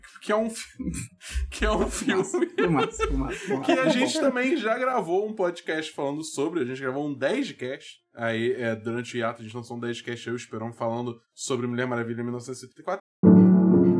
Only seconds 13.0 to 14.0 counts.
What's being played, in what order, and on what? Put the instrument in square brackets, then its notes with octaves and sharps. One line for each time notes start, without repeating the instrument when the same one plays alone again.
[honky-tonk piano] A2 E3 A3 D4 [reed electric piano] F#3
[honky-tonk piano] F2 C#3 F3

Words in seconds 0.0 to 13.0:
que é um filme. que é um filme. Filmaço, filmaço, filmaço. Que a gente também já gravou um podcast falando sobre, a gente gravou um 10 de cast. Aí, é, durante o hiato, a gente lançou um 10 de cast, eu e o Esperão falando sobre Mulher Maravilha em 1974.